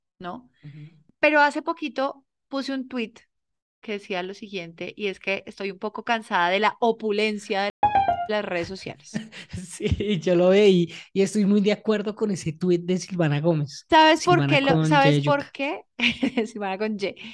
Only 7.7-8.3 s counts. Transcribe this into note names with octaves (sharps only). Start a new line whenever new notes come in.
G#5
G5
F5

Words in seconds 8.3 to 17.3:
las redes sociales. Sí, yo lo veí y estoy muy de acuerdo con ese tuit de Silvana Gómez. ¿Sabes por Silvana qué lo, sabes por qué? Sí, van con Y.